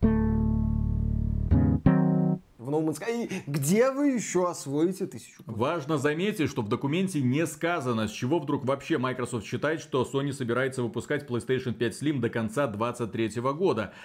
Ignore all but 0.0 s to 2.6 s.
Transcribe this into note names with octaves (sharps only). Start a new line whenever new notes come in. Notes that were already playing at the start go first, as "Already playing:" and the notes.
D1 A3
D#2 G#2 C#3 B3
D#3 F#3 C4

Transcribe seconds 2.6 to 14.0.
В No Man's Sky. Где вы еще освоите тысячу планет? Важно заметить, что в документе не сказано, с чего вдруг вообще Microsoft считает, что Sony собирается выпускать PlayStation 5 Slim до конца 2023 года.